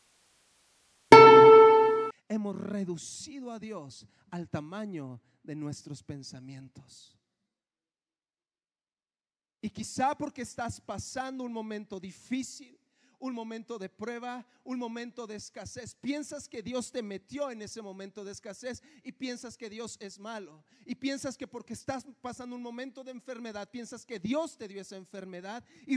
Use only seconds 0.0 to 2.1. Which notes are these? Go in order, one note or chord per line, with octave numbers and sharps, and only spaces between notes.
A4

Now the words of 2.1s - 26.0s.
hemos reducido a Dios al tamaño de nuestros pensamientos. Y quizá porque estás pasando un momento difícil, un momento de prueba, un momento de escasez. Piensas que Dios te metió en ese momento de escasez y piensas que Dios es malo. Y piensas que porque estás pasando un momento de enfermedad, piensas que Dios te dio esa enfermedad y